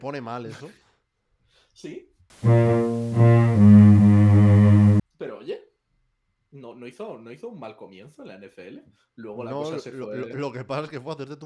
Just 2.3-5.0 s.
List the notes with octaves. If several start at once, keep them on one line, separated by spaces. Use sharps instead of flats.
A#2
A#2
G#2
G#2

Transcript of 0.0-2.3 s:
pone mal eso. sí,